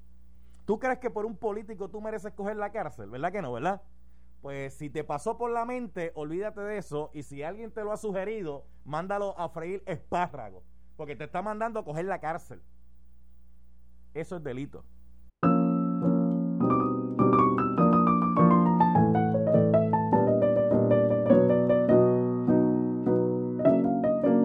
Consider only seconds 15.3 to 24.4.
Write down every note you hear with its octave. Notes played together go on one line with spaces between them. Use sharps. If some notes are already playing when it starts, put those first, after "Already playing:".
F3 A#3 C#4 E6
F3 A#3 C#4
B2 G3 C4 D#4 D#6
D6
D#6
B2 G3 C4 D#4 D6
D6
C#6
E6
F3 A#3 D4 D#6
D#6
D6
D6
F3 A#3 D4 C#6
C6
A#5
A5
A2 E3 A3 G#5
F#5
C#5
D#5
A2 E3 A3 D5
E5
A5
A#2 G3 B3 D4 A5
D#5
D5
D5
A#2 G3 B3 D4 D#5
D5
D5
D5
B2 F#3 B3 C#5
D5
D5
B2 F#3 B3 D#5
B2 F#3 B3 D#4
B2 F#3 B3 D#4
D#5
C#3 F#3 A#3 D4 E5
F5
D#5
C#3 F#3 A#3 D4 D5